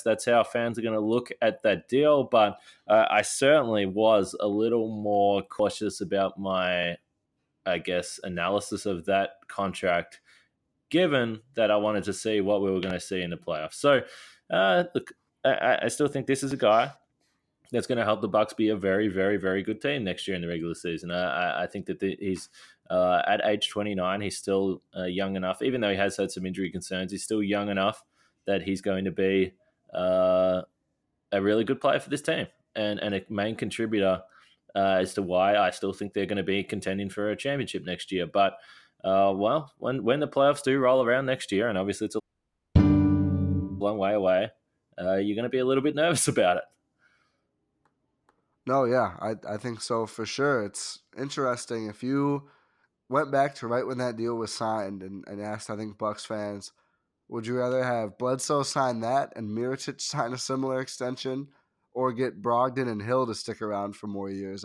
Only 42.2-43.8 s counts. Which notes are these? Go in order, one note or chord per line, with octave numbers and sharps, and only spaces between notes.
F#2 D3 G3 D4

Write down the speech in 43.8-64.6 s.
long way away, uh, you're going to be a little bit nervous about it. No, yeah, I I think so for sure. It's interesting if you went back to right when that deal was signed and, and asked, I think Bucks fans, would you rather have Bledsoe sign that and Mirotic sign a similar extension, or get Brogdon and Hill to stick around for more years?